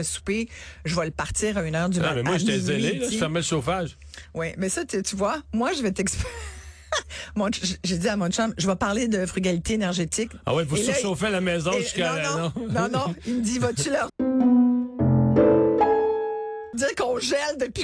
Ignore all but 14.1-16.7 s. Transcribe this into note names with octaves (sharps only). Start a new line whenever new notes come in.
C4
B3
F1
C#4 E4 A4 B4 C5 D5
A4 G#5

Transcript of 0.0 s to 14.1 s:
souper, je vais le partir à une heure du Non, matin. mais moi, minuit, zélé, Je fermais le chauffage. Oui, mais ça, tu, tu vois, moi, je vais t'expliquer. J'ai dit à mon chum, je vais parler de frugalité énergétique. Ah ouais, vous Et là, surchauffez la maison jusqu'à la- non, non, non, non. Il me dit, vas-tu leur